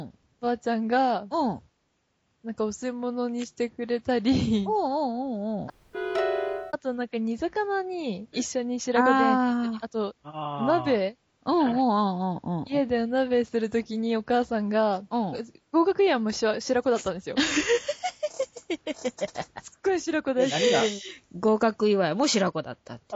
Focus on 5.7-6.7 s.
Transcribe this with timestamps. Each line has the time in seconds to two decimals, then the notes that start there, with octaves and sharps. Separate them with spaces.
5.95 F4 F#4 G#4 B4
6.15 F#4 G4 D5 E5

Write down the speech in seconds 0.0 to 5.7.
ばあちゃんが、うん。うんなんかお吸い物にしてくれたりう、んうんうん。